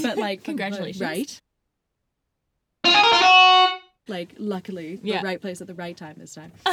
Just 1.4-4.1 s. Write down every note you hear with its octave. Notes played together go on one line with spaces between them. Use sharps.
F4
G#4
A#4
F4
F#4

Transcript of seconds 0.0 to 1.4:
but like Congratulations. right?